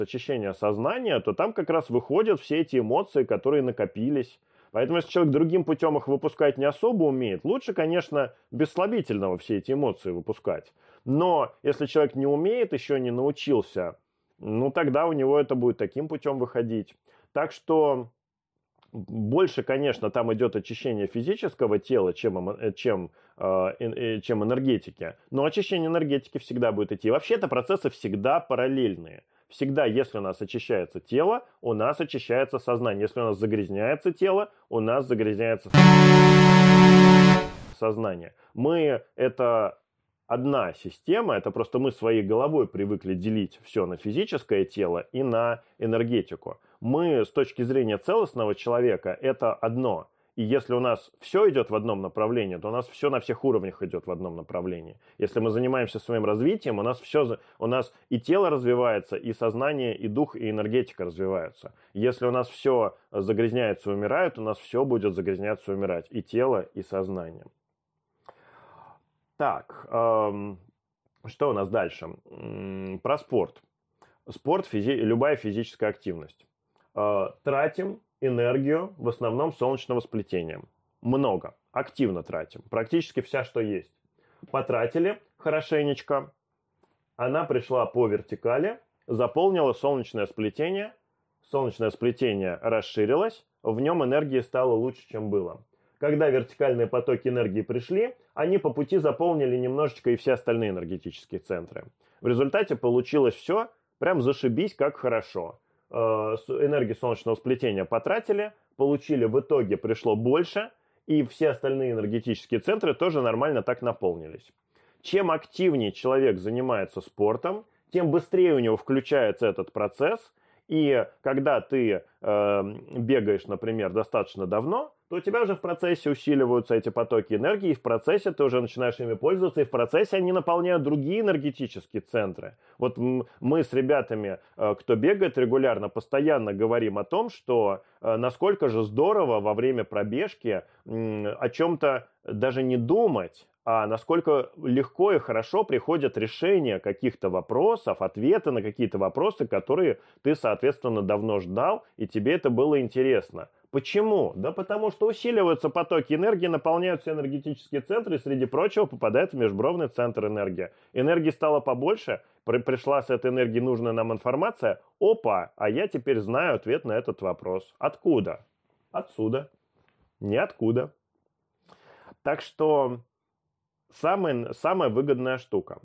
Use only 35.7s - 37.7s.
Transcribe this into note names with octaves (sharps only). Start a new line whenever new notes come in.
D3 F#3